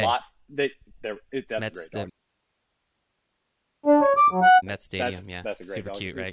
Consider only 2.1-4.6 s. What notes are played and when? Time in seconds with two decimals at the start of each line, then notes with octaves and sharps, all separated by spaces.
3.86 D4
4.01 C#5
4.17 D6
4.31 F#3
4.43 F#5